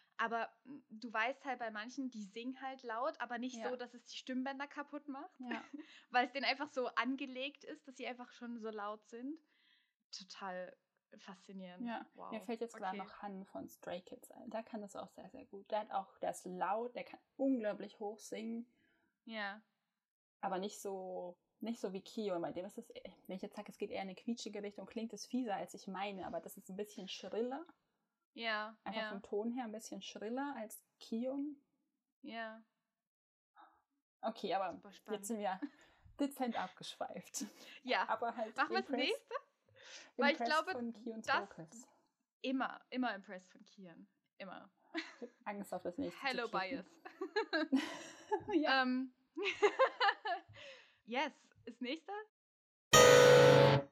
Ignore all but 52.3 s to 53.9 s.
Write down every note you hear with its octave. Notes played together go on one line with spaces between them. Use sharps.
C#3 A3 B4 C#5 D#5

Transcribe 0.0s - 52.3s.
Aber m, du weißt halt bei manchen, die singen halt laut, aber nicht Ja. so, dass es die Stimmbänder kaputt macht, Ja. weil es denen einfach so angelegt ist, dass sie einfach schon so laut sind. Total faszinierend. Ja, wow. mir fällt jetzt gerade Okay. noch Han von Stray Kids ein. Der kann das auch sehr, sehr gut. Der hat auch, der ist laut, der kann unglaublich hoch singen, Ja, aber nicht so, nicht so wie Kio. Bei dem ist es, wenn ich jetzt sage, es geht eher in eine quietschige Richtung, klingt es fieser, als ich meine, aber das ist ein bisschen schriller. Ja, Einfach ja, vom Ton her ein bisschen schriller als Kion. ja. Okay, aber jetzt sind wir dezent abgeschweift. Ja, Aber halt machen wir das nächste? Weil ich glaube, von Kions das- Vocals. Immer, immer impressed von Kian. Immer. Angst auf das nächste. Hello. Bias. ja. Ähm, yes, ist nächster.